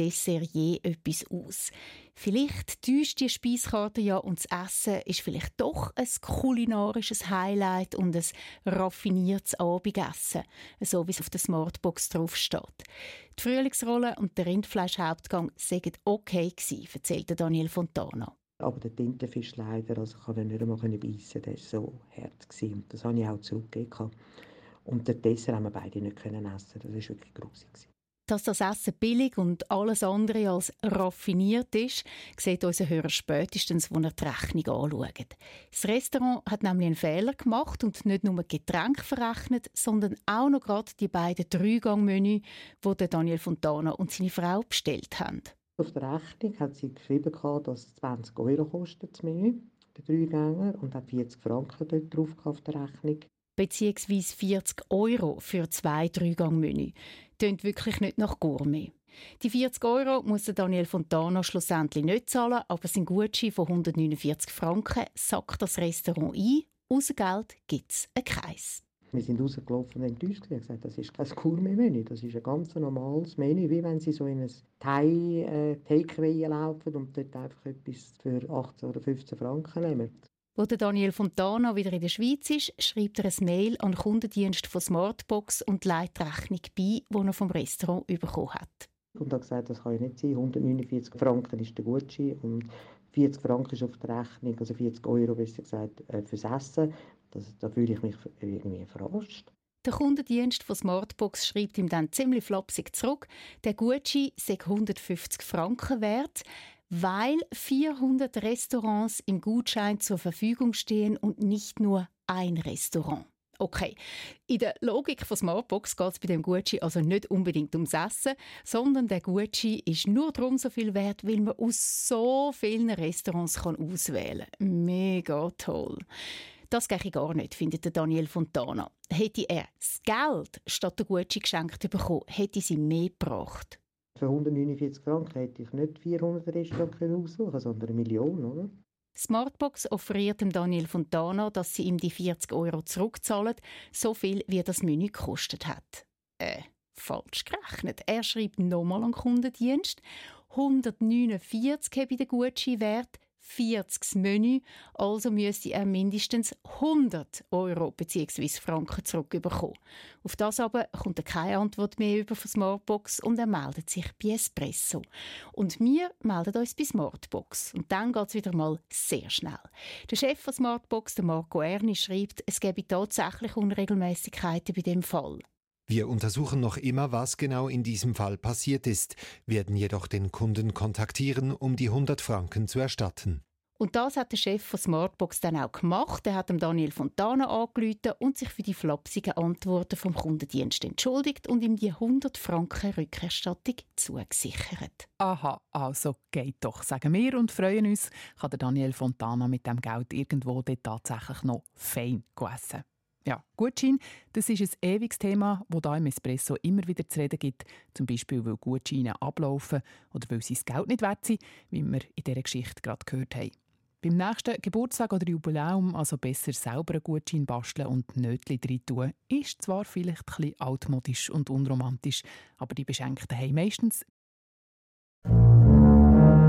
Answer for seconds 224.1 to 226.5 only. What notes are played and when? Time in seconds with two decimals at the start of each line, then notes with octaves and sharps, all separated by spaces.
225.27 A#1
225.66 D2
226.12 D#3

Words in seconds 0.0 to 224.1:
Dessert je etwas aus. Vielleicht täuscht die Speiskarte ja und das Essen ist vielleicht doch ein kulinarisches Highlight und ein raffiniertes Abendessen, so wie es auf der Smartbox draufsteht. Die Frühlingsrolle und der Rindfleischhauptgang seien okay gewesen, erzählte Daniel Fontana. Aber der Tintenfisch leider, also konnte ihn nicht einmal beißen, der war so hart. Gewesen. Und das habe ich auch zurückgegeben. Und den Dessert haben wir beide nicht können essen. Das war wirklich grusig. Dass das Essen billig und alles andere als raffiniert ist, sieht unser Hörer spätestens, wenn er die Rechnung anschaut. Das Restaurant hat nämlich einen Fehler gemacht und nicht nur Getränke verrechnet, sondern auch noch gerade die beiden Dreigang-Menü, die Daniel Fontana und seine Frau bestellt haben. Auf der Rechnung hat sie geschrieben, dass es 20 Euro kostet, das Menü, der Dreigänger, und hat 40 Franken dort drauf auf der Rechnung. Beziehungsweise 40 Euro für zwei Dreigang-Menü. Tönt wirklich nicht nach Gourmet. Die 40 Euro muss Daniel Fontana schlussendlich nicht zahlen, aber sein Gutschein von 149 Franken sackt das Restaurant ein. Außer Geld gibt es einen Kreis. Wir sind rausgelaufen und enttäuscht und gesagt, das ist kein Gourmet-Menü, das ist ein ganz normales Menü, wie wenn Sie so in ein Thai-Takeaway äh, laufen und dort einfach etwas für 18 oder 15 Franken nehmen. Der Daniel Fontana wieder in der Schweiz ist, schreibt er ein Mail an den Kundendienst von Smartbox und leitet die Rechnung bei, die er vom Restaurant bekommen hat. Und hat gesagt, das kann ja nicht sein, 149 Franken ist der Gutschein und 40 Franken ist auf der Rechnung, also 40 Euro besser gesagt, äh, fürs Essen. Das, da fühle ich mich irgendwie verarscht. Der Kundendienst von Smartbox schreibt ihm dann ziemlich flapsig zurück, der Gutschein sei 150 Franken wert, weil 400 Restaurants im Gutschein zur Verfügung stehen und nicht nur ein Restaurant. Okay, in der Logik von Smartbox geht es bei dem Gutschein also nicht unbedingt ums Essen, sondern der Gutschein ist nur darum so viel wert, weil man aus so vielen Restaurants kann auswählen kann. Mega toll. Das gehe ich gar nicht, findet Daniel Fontana. Hätte er das Geld statt der Gutschein geschenkt bekommen, hätte sie mehr gebracht. Für 149 Franken hätte ich nicht 400 Restaurants aussuchen sondern eine Million, oder? Smartbox offeriert dem Daniel Fontana, dass sie ihm die 40 Euro zurückzahlen, so viel wie das Menü gekostet hat. Äh, falsch gerechnet. Er schreibt nochmal an den Kundendienst. 149 habe der Gutschein wert, 40 Menü, also müsste er mindestens 100 Euro bzw. Franken zurückbekommen. Auf das aber kommt er keine Antwort mehr über von Smartbox und er meldet sich bei Espresso. Und wir melden uns bei Smartbox. Und dann geht es wieder mal sehr schnell. Der Chef von Smartbox, der Marco Erni, schreibt, es gebe tatsächlich Unregelmäßigkeiten bei dem Fall. Wir untersuchen noch immer, was genau in diesem Fall passiert ist, werden jedoch den Kunden kontaktieren, um die 100 Franken zu erstatten. Und das hat der Chef von Smartbox dann auch gemacht. Er hat Daniel Fontana angerufen und sich für die flapsigen Antworten vom Kundendienst entschuldigt und ihm die 100 Franken Rückerstattung zugesichert. Aha, also geht doch, sagen wir und freuen uns, kann der Daniel Fontana mit dem Geld irgendwo dort tatsächlich noch fein essen. Ja, Gutschein, das ist ein ewiges Thema, das hier im Espresso immer wieder zu reden gibt. Zum Beispiel, weil Gutscheine ablaufen oder weil sie das Geld nicht wert sind, wie wir in dieser Geschichte gerade gehört haben. Beim nächsten Geburtstag oder Jubiläum also besser selber einen Gutschein basteln und Nötchen drin tun, ist zwar vielleicht bisschen altmodisch und unromantisch, aber die Beschenkten haben meistens